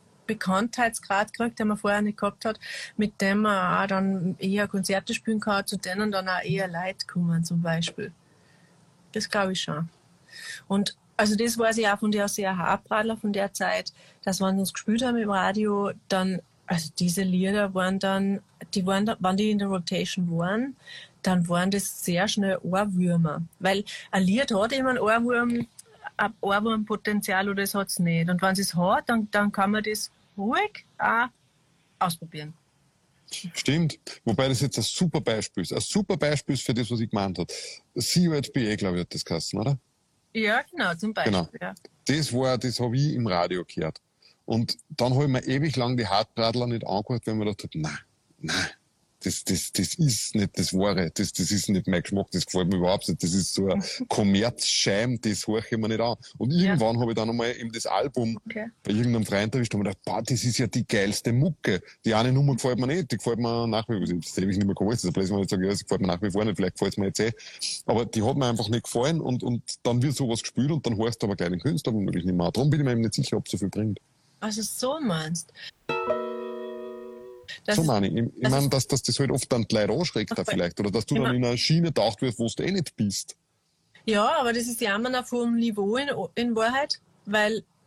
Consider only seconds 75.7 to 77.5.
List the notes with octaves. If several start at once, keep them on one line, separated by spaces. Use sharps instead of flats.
F#4 A#4 E5 A5
A#3 B4 D#5 B5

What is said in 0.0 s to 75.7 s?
Bekanntheitsgrad kriegt, den man vorher nicht gehabt hat, mit dem man auch dann eher Konzerte spielen kann, zu denen dann auch eher Leute kommen zum Beispiel. Das glaube ich schon. Und also das weiß ich auch von der sehr Haarbradler von der Zeit, dass wenn wir uns gespielt haben im Radio, dann also diese Lieder waren dann, die waren, wenn die in der Rotation waren, dann waren das sehr schnell Ohrwürmer. Weil ein Lied hat immer ein Ohrwurm, ein Ohrwurmpotenzial oder es hat es nicht. Und wenn es hat, dann, dann kann man das ruhig auch ausprobieren. Stimmt. Wobei das jetzt ein super Beispiel ist. Ein super Beispiel ist für das, was ich gemeint habe. CUHBA, glaube ich, hat das geheißen, oder? Ja, genau, zum Beispiel. Genau. Ja. Das war, das habe ich im Radio gehört. Und dann habe ich mir ewig lang die Hartradler nicht angehört, weil man gedacht hat, nein, nein, das, das, das ist nicht das Wahre, das, das ist nicht mein Geschmack, das gefällt mir überhaupt nicht, das ist so ein Kommerzscheim, das höre ich mir nicht an. Und irgendwann ja. habe ich dann einmal eben das Album okay. bei irgendeinem Freund erwischt und mir gedacht, boah, das ist ja die geilste Mucke. Die eine Nummer gefällt mir nicht, die gefällt mir nach wie vor, das ewig nicht mehr geholt, das ist, man nicht sagen, ja, das gefällt mir nach wie vor nicht, vielleicht gefällt es mir jetzt eh. Aber die hat mir einfach nicht gefallen und, und dann wird sowas gespielt und dann hörst du aber gleich den Künstler womöglich nicht mehr. Darum bin ich mir eben nicht sicher, ob es so viel bringt. Also so meinst.